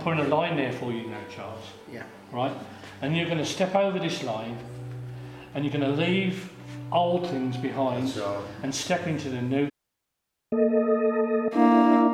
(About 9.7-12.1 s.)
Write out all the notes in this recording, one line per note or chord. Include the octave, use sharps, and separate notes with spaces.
A#3 A4 D#5
A#3 D4 E4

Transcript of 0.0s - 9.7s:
putting a line there for you now, Charles. Yeah. Right? And you're going to step over this line and you're going to leave old things behind That's right. and step into the new